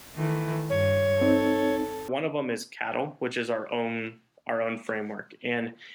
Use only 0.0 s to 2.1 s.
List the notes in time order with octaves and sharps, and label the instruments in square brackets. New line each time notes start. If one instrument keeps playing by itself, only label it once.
[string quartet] D#3 E3 A3
[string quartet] G2 [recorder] C#5
[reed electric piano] C4 D#4 [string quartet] A4